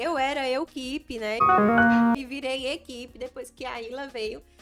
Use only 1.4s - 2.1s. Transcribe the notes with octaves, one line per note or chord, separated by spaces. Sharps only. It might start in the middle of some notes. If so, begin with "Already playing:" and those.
Already playing: C#6 D#6
F#4
G#3
A#3
F#6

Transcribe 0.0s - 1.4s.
Eu era equipe, né?